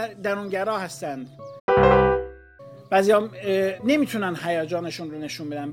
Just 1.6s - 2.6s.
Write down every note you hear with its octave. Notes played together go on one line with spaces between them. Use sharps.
G4 B4
C2
C5
G4 B4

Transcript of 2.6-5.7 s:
بعضی ها نمی‌تونن هیجانشون رو نشون بدن.